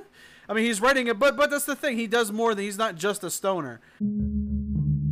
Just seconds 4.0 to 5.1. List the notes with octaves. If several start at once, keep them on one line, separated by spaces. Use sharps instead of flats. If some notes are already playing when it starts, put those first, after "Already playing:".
Already playing: G#3
D2
D2
D3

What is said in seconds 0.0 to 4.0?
I mean he's writing a book but that's the thing. He does more than he's not just a stoner.